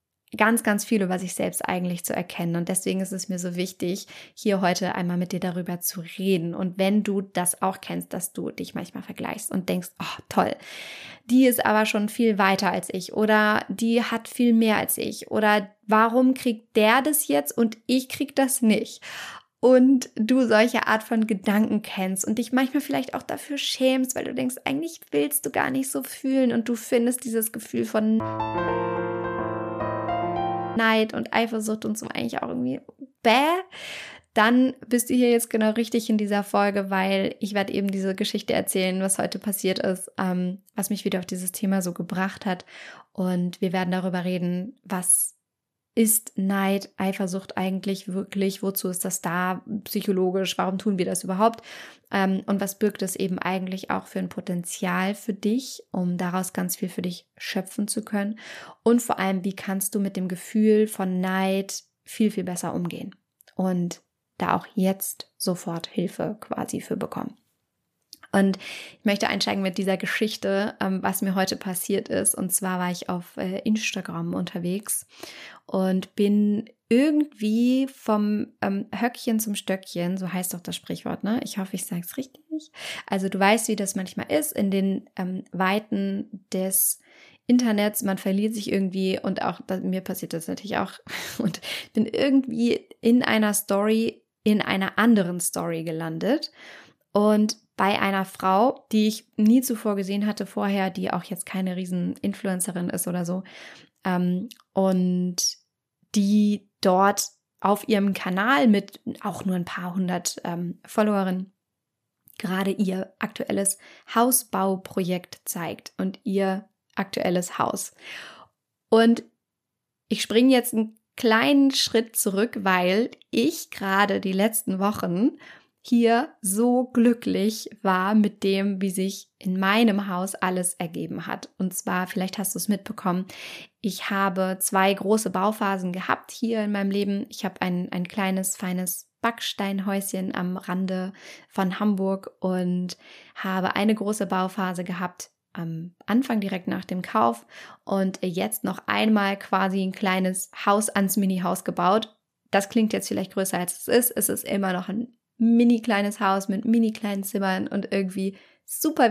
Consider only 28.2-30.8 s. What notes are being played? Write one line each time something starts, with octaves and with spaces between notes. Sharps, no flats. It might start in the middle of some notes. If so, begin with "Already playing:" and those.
Already playing: A2
A5
F3 C5
A#4
F3 C5
C5
A2
A2 D#5
F5
F3
G5